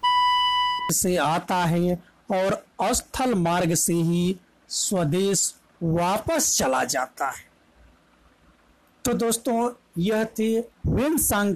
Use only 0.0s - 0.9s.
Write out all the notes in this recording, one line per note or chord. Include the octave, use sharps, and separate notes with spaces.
B5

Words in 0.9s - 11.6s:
से आता है और अस्थल मार्ग से ही स्वदेश वापस चला जाता है। तो दोस्तों, यह थे वेनसांग